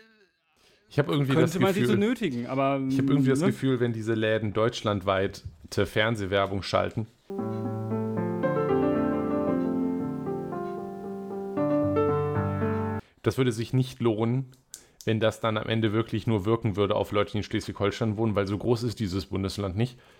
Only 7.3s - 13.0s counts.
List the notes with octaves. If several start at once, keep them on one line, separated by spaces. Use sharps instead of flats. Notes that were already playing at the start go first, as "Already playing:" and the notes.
Already playing: G3
A2
A2
A3
F3
D3 C5
A4
F2 G4
D4
F2 A3
C4
G3
D4
F3 C4
A3
F2
A3
D3 A4
F3 G4
G3 F4
G3
G3
G3
D3 D4
D4
G2
A4
D3
G2
A3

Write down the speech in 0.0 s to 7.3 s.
Ich habe irgendwie das man Gefühl, sie so nötigen, aber. Ich habe irgendwie ne? das Gefühl, wenn diese Läden deutschlandweit Fernsehwerbung schalten,